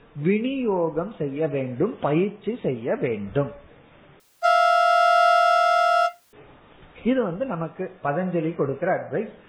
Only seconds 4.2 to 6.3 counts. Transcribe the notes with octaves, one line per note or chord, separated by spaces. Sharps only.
E5 F5